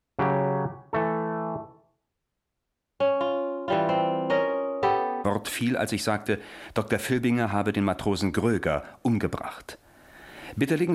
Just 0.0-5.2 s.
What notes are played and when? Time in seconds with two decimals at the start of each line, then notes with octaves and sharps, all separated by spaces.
0.19 C#3 F#3 G4
0.93 E3 A3 A4
3.00 C#4
3.21 F4
3.68 E3 G3 F4
3.89 C4
4.30 C#4 A#4 D#5
4.83 B3 G4 A4